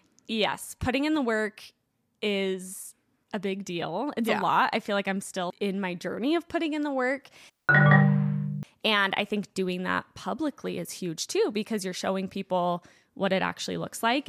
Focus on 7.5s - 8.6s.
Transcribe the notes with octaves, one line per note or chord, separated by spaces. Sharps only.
D3
G3
D3
A#2
G3